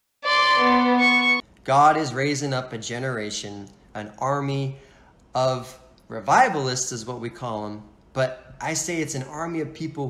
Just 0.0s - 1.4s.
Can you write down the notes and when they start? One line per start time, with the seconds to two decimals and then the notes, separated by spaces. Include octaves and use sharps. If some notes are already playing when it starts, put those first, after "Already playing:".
0.24 D5 C6
0.59 B3
0.99 C#6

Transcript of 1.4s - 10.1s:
God is raising up a generation, an army of Revivalists is what we call them, but I say it's an army of people